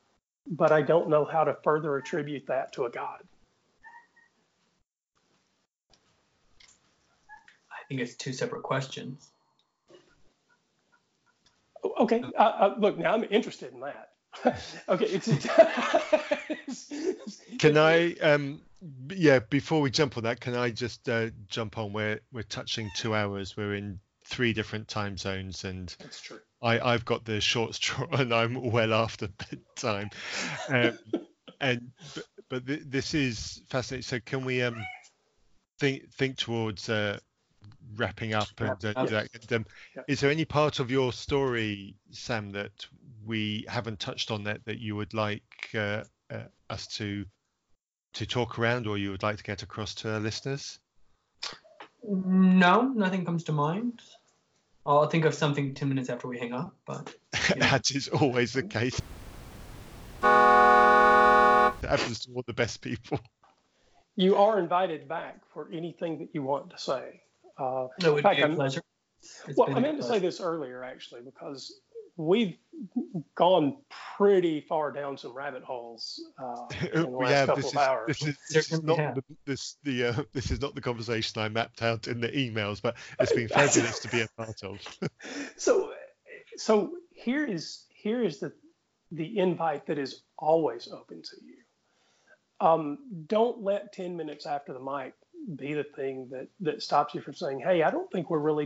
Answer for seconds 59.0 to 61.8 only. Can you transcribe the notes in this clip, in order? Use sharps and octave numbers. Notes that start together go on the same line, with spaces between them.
G#3 B3 F#4